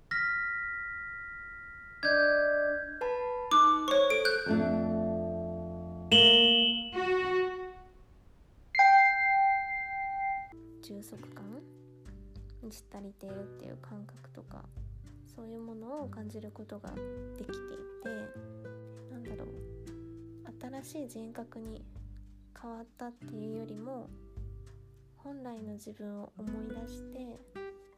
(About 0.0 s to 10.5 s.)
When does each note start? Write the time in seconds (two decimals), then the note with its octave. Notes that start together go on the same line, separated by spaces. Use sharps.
0.11 F6 A#6 B6
2.03 D4 D5 D#5 G6 G#6
3.01 B4 A5 B5
3.51 D#4 D6 F#6
3.88 C5 C#5 C#6
4.10 A4 D7
4.25 F#6 G6
4.46 F2 A3 D4
6.12 A#3 E7 F#7 G7
6.94 F#4
8.75 G5 C7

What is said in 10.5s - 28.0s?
充足感満ち足りているっていう感覚とかそういうものを感じることができていてなんだろう。新しい人格に変わったっていうよりも本来の自分を思い出して